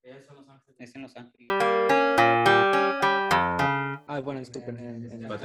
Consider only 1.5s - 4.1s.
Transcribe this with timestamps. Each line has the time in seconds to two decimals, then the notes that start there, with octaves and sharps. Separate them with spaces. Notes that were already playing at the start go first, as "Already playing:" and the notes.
Already playing: G3
1.60 A#3
1.89 C#4
2.18 A#2
2.46 G3
2.73 C#4
3.02 G3
3.31 F2
3.59 C#3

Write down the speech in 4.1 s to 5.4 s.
Ah, bueno, disculpen. en- en Los.